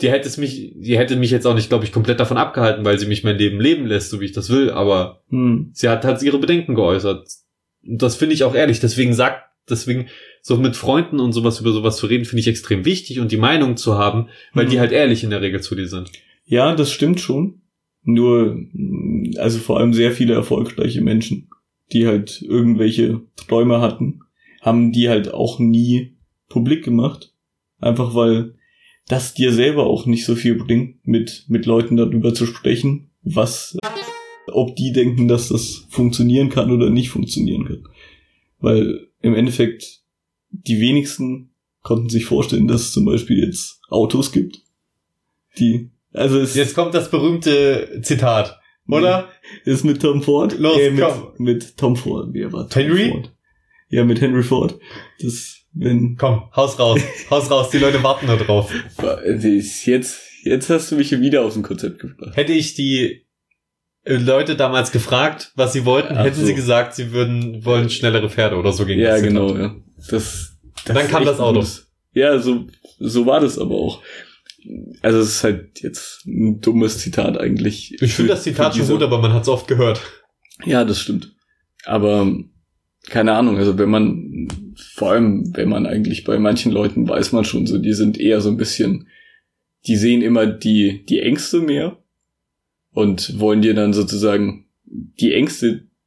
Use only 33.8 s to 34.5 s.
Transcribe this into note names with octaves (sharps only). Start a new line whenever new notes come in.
G#3
A3
G4
A#3
A#4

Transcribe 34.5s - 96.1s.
ob die denken, dass das funktionieren kann oder nicht funktionieren kann. Weil im Endeffekt die wenigsten konnten sich vorstellen, dass es zum Beispiel jetzt Autos gibt, die, also es Jetzt kommt das berühmte Zitat, oder? ist mit Tom Ford. Los, äh, mit, komm. mit Tom Ford. Wer war Tom Henry? Ford? Ja, mit Henry Ford. Das, wenn. Komm, haus raus, haus raus, die Leute warten da drauf. Jetzt, jetzt hast du mich hier wieder aus dem Konzept gebracht. Hätte ich die äh, Leute damals gefragt, was sie wollten, Ach hätten so. sie gesagt, sie würden wollen schnellere Pferde oder so gegen Ja, das genau, ja. Das, Dann ist kam das Auto. gut. Ja, so, so war das aber auch. Also es ist halt jetzt ein dummes Zitat eigentlich. Ich finde das Zitat schon gut, aber man hat es oft gehört. Ja, das stimmt. Aber keine Ahnung, also wenn man, vor allem wenn man eigentlich bei manchen Leuten weiß man schon so, die sind eher so ein bisschen, die sehen immer die, die Ängste mehr und wollen dir dann sozusagen die Ängste